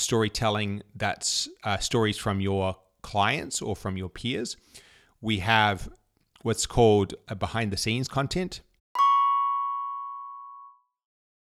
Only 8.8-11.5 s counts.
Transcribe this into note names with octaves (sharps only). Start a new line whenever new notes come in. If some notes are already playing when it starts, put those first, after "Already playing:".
B5 C#6